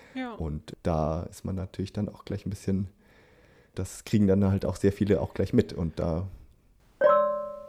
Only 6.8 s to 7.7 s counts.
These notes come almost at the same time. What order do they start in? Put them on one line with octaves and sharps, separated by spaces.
C#5 D5 C6 E6